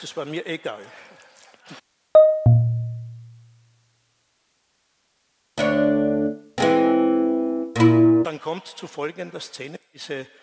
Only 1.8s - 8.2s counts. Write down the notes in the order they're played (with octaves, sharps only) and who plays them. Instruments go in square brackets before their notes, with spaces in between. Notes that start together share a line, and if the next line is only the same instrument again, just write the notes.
[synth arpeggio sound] D#5
A#2
[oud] D2 D4 C#5
E3 G#3 C4
A#2 E4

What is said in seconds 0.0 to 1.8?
das war mir egal. Und